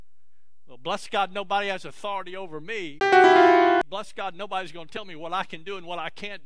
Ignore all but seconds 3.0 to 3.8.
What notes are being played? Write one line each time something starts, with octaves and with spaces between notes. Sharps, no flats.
G4
F#4
E4
F4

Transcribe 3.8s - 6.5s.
Bless God, nobody's going to tell me what I can do and what I can't